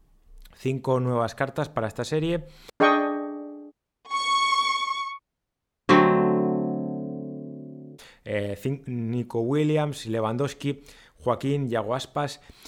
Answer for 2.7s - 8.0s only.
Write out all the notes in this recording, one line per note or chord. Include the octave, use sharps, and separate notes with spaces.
D4 G#4 D#5 G5 C#6
C#6
D3 F#3 A3 C4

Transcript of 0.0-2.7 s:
cinco nuevas cartas para esta serie,